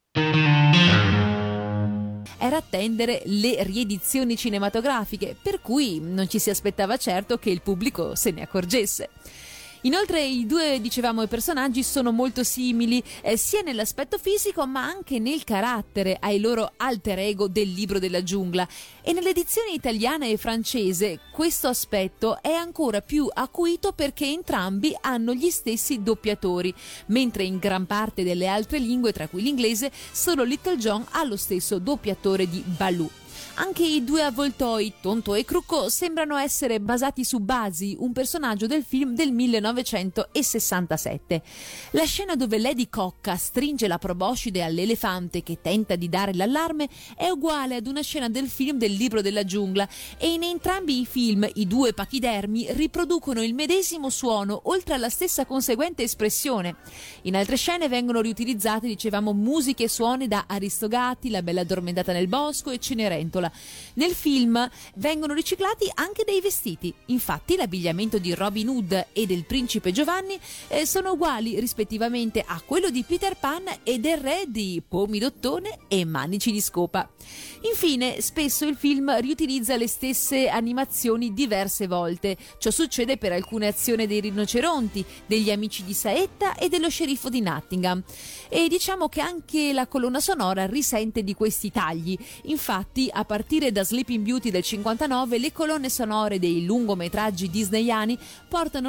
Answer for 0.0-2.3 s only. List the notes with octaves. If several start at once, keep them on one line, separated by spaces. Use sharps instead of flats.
D#3
D#3
D3
F3
G2
G#2
G2
G#2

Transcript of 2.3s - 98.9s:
era attendere le riedizioni cinematografiche, per cui non ci si aspettava certo che il pubblico se ne accorgesse. Inoltre i due, dicevamo, i personaggi sono molto simili eh, sia nell'aspetto fisico ma anche nel carattere ai loro alter ego del libro della giungla e nell'edizione italiana e francese questo aspetto è ancora più acuito perché entrambi hanno gli stessi doppiatori, mentre in gran parte delle altre lingue, tra cui l'inglese, solo Little John ha lo stesso doppiatore di Baloo. Anche i due avvoltoi, Tonto e Crucco, sembrano essere basati su Basi, un personaggio del film del 1967. La scena dove Lady Cocca stringe la proboscide all'elefante che tenta di dare l'allarme è uguale ad una scena del film del libro della giungla e in entrambi i film i due pachidermi riproducono il medesimo suono oltre alla stessa conseguente espressione. In altre scene vengono riutilizzate, dicevamo, musiche e suoni da Aristogati, La bella addormentata nel bosco e Cenerentola nel film vengono riciclati anche dei vestiti. Infatti, l'abbigliamento di Robin Hood e del principe Giovanni eh, sono uguali rispettivamente a quello di Peter Pan e del re di Pomidottone e Manici di Scopa. Infine, spesso il film riutilizza le stesse animazioni diverse volte. Ciò succede per alcune azioni dei rinoceronti, degli amici di Saetta e dello sceriffo di Nottingham. E diciamo che anche la colonna sonora risente di questi tagli. Infatti, a partire da Sleeping Beauty del 59, le colonne sonore dei lungometraggi disneyani portano